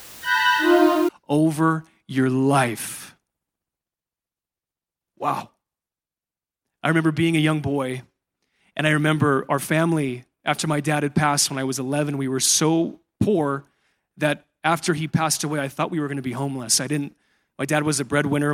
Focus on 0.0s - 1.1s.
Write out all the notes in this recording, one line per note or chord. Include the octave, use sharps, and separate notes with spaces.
A5 B5 F#6 G6 A#6
D#4 F4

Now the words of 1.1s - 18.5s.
over your life. Wow. I remember being a young boy, and I remember our family, after my dad had passed when I was 11, we were so poor that after he passed away, I thought we were going to be homeless. I didn't, my dad was a breadwinner.